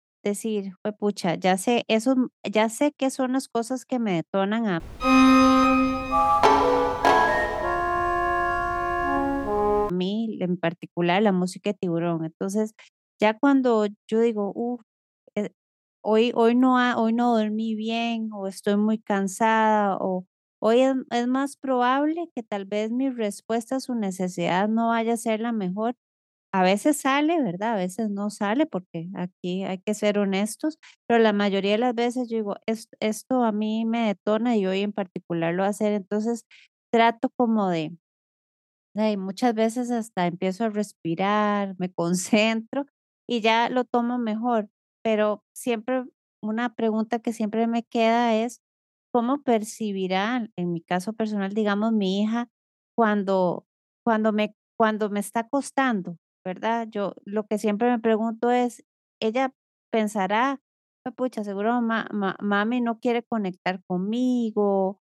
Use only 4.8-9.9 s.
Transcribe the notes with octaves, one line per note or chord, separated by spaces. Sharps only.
C4 D#6
E5 G#5 D6
C#3 G4 A4 B5
B4
F3 G#3 A3 F#5 B5 G#6
D#5 E5
F4 C#5
C#4
G#3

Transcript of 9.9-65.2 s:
mí, en particular la música de tiburón. Entonces, ya cuando yo digo, uff, hoy, hoy, no hoy no dormí bien, o estoy muy cansada, o hoy es, más probable que tal vez mi respuesta a su necesidad no vaya a ser la mejor. A veces sale, ¿verdad? A veces no sale porque aquí hay que ser honestos, pero la mayoría de las veces yo digo, esto, a mí me detona y hoy en particular lo va hacer, entonces trato como de, muchas veces hasta empiezo a respirar, me concentro y ya lo tomo mejor, pero siempre una pregunta que siempre me queda es, ¿cómo percibirá, en mi caso personal, digamos, mi hija cuando, cuando, me, cuando me está costando? ¿verdad? Yo lo que siempre me pregunto es, ella pensará, ah, pucha, seguro mami no quiere conectar conmigo